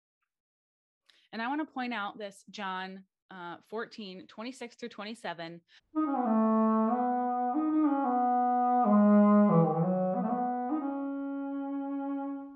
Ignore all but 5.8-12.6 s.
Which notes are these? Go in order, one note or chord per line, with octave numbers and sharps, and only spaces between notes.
D#4
C#4
B3
A3
B3
D#4
D#4
C#4
B3
G#3
E3
D#3
E3
F#3
B3
A3
B3
D#4
C#4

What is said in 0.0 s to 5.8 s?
And I want to point out this John uh, 14, 26 through 27.